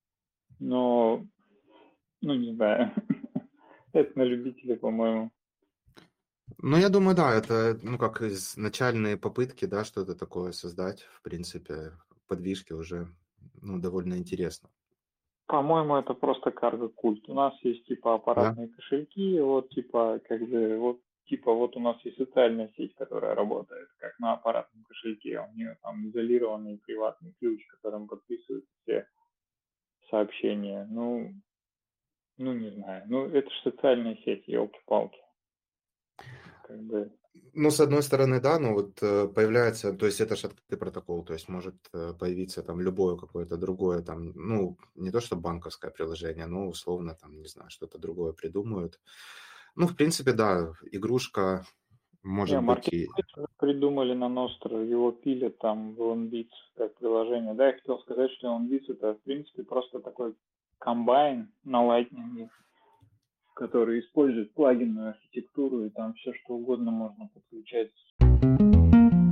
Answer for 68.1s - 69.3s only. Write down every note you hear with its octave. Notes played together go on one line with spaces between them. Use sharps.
B1
C3
G#3
E2
A#3
F3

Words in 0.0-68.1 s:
Но, ну, не знаю. это на любителя, по-моему. Ну, я думаю, да, это, ну, как начальные попытки, да, что-то такое создать, в принципе, подвижки уже, ну, довольно интересно. По-моему, это просто карго-культ. У нас есть типа аппаратные да. кошельки, вот типа как бы вот типа вот у нас есть социальная сеть, которая работает как на аппаратном кошельке, у нее там изолированный приватный ключ, которым подписывают все сообщения. Ну, ну не знаю, ну это же социальная сеть, елки-палки. Как бы ну, с одной стороны, да, но вот э, появляется, то есть это же открытый протокол, то есть может э, появиться там любое какое-то другое, там, ну, не то что банковское приложение, но условно там, не знаю, что-то другое придумают. Ну, в принципе, да, игрушка может не, быть и... придумали на Ностро, его пилят там в OnBeats как приложение. Да, я хотел сказать, что OnBeats это, в принципе, просто такой комбайн на Lightning, который использует плагинную архитектуру, и там все что угодно можно подключать,